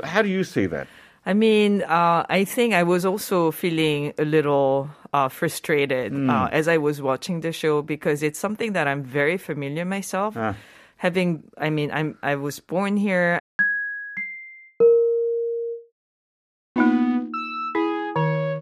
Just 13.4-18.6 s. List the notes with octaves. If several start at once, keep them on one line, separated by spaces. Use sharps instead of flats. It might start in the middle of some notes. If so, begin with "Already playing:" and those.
G#6
C7
A#4
A#3 B3 D#4 F4
E6
E4 G#4
D#3 C#5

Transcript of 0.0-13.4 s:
How do you see that? I mean, uh, I think I was also feeling a little uh, frustrated uh, as I was watching the show because it's something that I'm very familiar myself. Having, I mean, I'm I was born here.